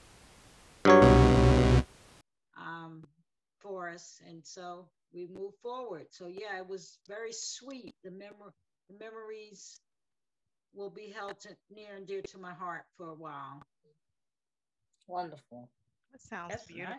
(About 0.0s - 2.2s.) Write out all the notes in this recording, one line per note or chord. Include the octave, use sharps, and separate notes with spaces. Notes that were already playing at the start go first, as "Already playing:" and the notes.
G2 F#3 C#5
C2 B2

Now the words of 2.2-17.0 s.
um, for us, and so we moved forward. So yeah, it was very sweet. The memory, the memories will be held to, near and dear to my heart for a while. Wonderful. That sounds That's nice.